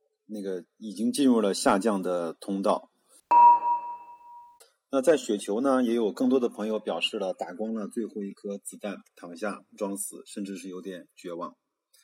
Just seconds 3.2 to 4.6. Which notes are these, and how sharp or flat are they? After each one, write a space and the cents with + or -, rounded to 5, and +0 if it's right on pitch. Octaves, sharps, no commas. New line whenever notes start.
A#5 +45